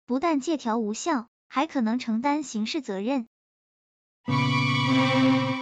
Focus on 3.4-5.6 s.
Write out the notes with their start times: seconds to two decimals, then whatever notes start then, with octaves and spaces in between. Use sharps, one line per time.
4.28 A#2 C#3 B3 B5 C#6 D6
4.84 C4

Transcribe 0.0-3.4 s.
不但借条无效，还可能承担刑事责任。